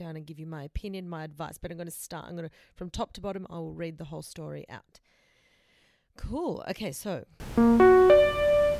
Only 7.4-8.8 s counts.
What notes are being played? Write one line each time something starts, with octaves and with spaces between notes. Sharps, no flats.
A#3
F#4
D5